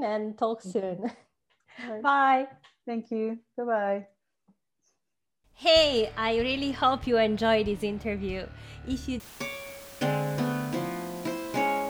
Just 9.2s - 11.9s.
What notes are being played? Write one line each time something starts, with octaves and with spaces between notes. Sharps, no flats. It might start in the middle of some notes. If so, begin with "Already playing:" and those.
C#5 D6
D3 G#3 C4 D4
A3 B3
F3 E4
E4 C5
G#3 C#4 C#5